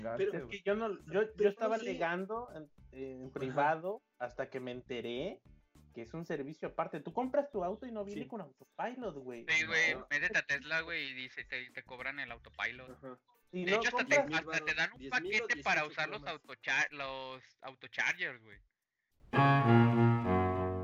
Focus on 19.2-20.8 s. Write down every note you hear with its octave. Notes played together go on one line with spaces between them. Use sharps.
C#3
A#2
A#2
F#2